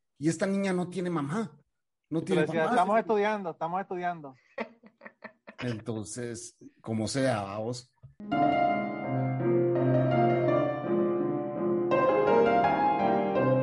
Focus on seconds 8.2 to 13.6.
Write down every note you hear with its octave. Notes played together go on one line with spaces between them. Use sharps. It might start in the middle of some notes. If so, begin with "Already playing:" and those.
Already playing: G#3
D3 F5
D#5
F5
G#3
C3
F3 A#3
C3 D#5
D#5
F3 A#3 F5
D#5
D3 D5
F3 G#3
D3
F3 G#3
D#3 C5
G#4
G3 A#3 A#4
F5
D#3 G#5
G3 A#3 G5
C3 C5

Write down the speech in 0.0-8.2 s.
Y esta niña no tiene mamá. No tiene le decías, papá. estamos estudiando, estamos estudiando. Entonces, como sea, vamos,